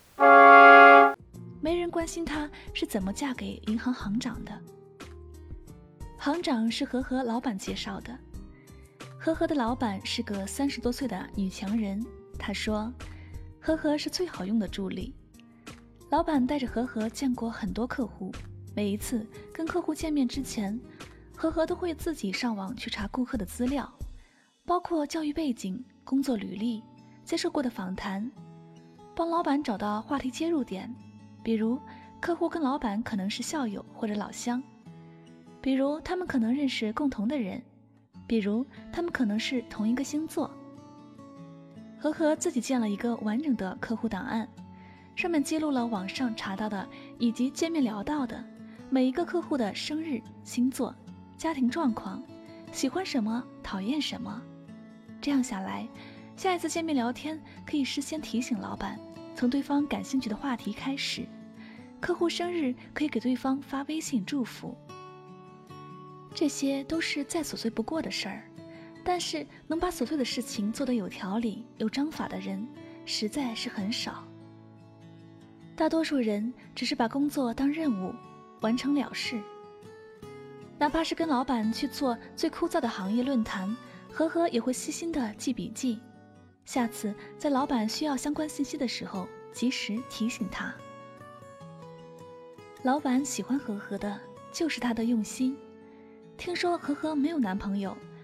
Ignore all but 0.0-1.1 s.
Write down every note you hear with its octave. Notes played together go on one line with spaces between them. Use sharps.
C#4 G4 G#4 C#5 F5